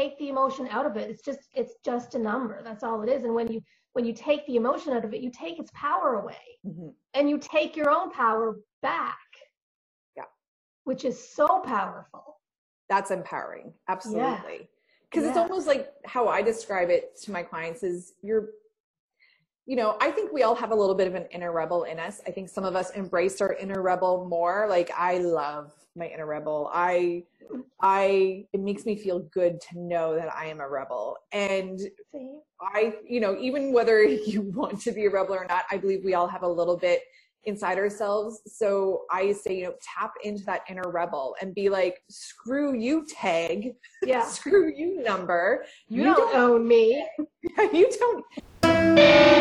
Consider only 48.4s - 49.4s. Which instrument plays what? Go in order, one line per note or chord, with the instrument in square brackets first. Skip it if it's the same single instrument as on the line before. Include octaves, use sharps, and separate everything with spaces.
[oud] E4
[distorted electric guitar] D#4 D5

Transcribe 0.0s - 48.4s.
take the emotion out of it. It's just it's just a number. That's all it is. And when you when you take the emotion out of it, you take its power away mm-hmm. and you take your own power back. Yeah. Which is so powerful. That's empowering. Absolutely. Because yeah. it's almost like how I describe it to my clients is you're you know, I think we all have a little bit of an inner rebel in us. I think some of us embrace our inner rebel more. Like I love my inner rebel. I I it makes me feel good to know that I am a rebel. And I, you know, even whether you want to be a rebel or not, I believe we all have a little bit inside ourselves. So I say, you know, tap into that inner rebel and be like, screw you tag. Yeah. screw you number. You, you don't, don't, own me. you don't